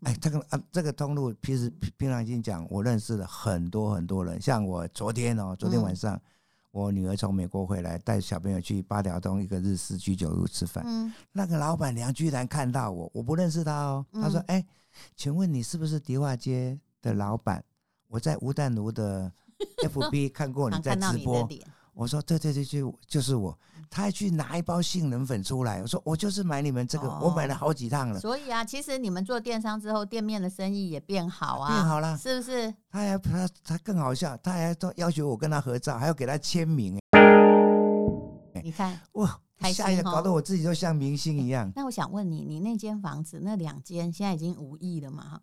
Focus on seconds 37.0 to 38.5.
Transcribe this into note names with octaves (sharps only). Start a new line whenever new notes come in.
G#3 D4 A#4 G5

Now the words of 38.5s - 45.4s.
哎，你看哇，开心哦，搞得我自己都像明星一样。那我想问你，你那间房子那两间现在已经无意了嘛？